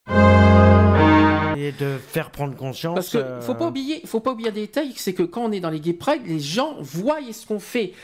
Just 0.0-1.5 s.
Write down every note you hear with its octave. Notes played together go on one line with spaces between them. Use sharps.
F#2 G#3 C5
D#3 D#4